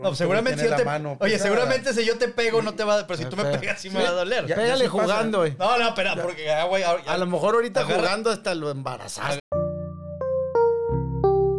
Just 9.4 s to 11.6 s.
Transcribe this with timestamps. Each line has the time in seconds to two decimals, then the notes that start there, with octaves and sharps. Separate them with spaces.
9.52 F2 D3 F3 D5
10.21 C5
10.55 A#4
10.89 C2 C3 E3
11.24 G4